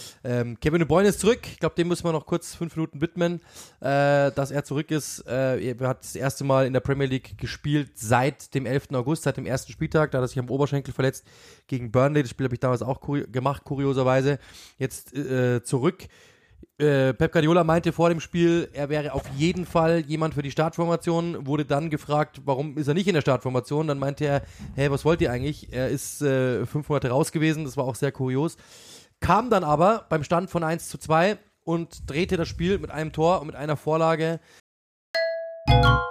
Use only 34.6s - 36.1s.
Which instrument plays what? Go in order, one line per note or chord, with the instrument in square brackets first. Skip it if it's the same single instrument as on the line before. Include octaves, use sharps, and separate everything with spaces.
[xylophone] E5 G#6
[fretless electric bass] B1 A#2 C#3 [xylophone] B4 F5 G#5
[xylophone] C6 C#6 F6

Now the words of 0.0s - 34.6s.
Ähm, Kevin De Bruyne ist zurück. Ich glaube, dem müssen wir noch kurz fünf Minuten widmen, äh, dass er zurück ist. Äh, er hat das erste Mal in der Premier League gespielt seit dem 11. August, seit dem ersten Spieltag. Da hat er sich am Oberschenkel verletzt gegen Burnley. Das Spiel habe ich damals auch kuri gemacht, kurioserweise. Jetzt äh, zurück äh, Pep Guardiola meinte vor dem Spiel, er wäre auf jeden Fall jemand für die Startformation, wurde dann gefragt, warum ist er nicht in der Startformation? Dann meinte er, hey, was wollt ihr eigentlich? Er ist äh, fünf Monate raus gewesen, das war auch sehr kurios. Kam dann aber beim Stand von 1 zu 2 und drehte das Spiel mit einem Tor und mit einer Vorlage.